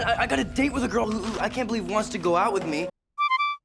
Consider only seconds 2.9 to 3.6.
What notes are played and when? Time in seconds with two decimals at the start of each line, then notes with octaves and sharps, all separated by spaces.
3.19 D6
3.30 C6
3.38 D6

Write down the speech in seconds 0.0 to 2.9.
I, I got a date with a girl who, who I can't believe wants to go out with me.